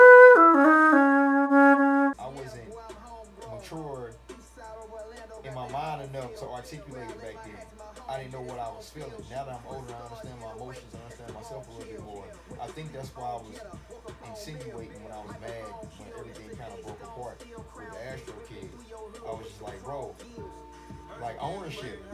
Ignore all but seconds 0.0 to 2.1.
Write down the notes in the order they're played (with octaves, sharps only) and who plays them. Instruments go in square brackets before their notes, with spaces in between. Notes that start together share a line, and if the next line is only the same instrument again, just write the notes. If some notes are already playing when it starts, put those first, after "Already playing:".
Already playing: [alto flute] B4
E4
C#4
D#4
C#4
C#4
C#4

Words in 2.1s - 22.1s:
I wasn't mature in my mind enough to articulate it back then. I didn't know what I was feeling. Now that I'm older, I understand my emotions, I understand myself a little bit more. I think that's why I was insinuating when I was mad when everything kind of broke apart with the Astro kids. I was just like, bro, like ownership.